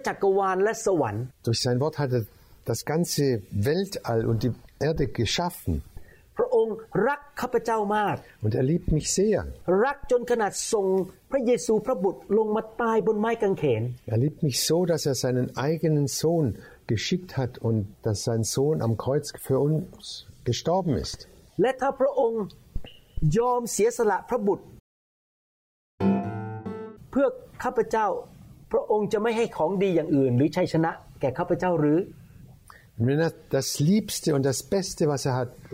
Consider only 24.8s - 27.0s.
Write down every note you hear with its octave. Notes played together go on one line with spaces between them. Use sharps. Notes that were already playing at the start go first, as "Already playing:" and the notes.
C3 G3 E4 F4 A4 B4
A2
A3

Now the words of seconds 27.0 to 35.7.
เพื่อข้าพเจ้าพระองค์จะไม่ให้ของดีอย่างอื่น หรือชัยชนะแก่ข้าพเจ้าหรือ Und wenn er das Liebste und das Beste, was er hat,